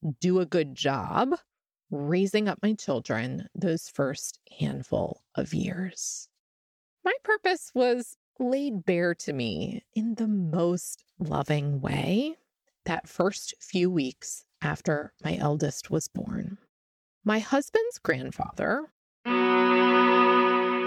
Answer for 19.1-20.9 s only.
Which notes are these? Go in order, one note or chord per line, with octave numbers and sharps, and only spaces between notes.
F#3 B3